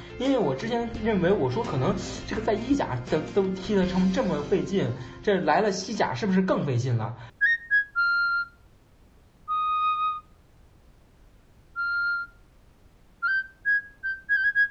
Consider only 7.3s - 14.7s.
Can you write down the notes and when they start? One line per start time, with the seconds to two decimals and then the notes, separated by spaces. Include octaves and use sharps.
7.41 G#6
7.46 A#6
7.71 G#6
7.96 F6
9.48 D#6
11.76 F6
13.23 F6
13.28 G6
13.65 G#6
14.03 G6
14.29 G#6
14.36 G6
14.44 G#6
14.55 G#6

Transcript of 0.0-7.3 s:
因为我之前认为，我说可能这个在意甲都都踢得成这么费劲，这来了西甲是不是更费劲了？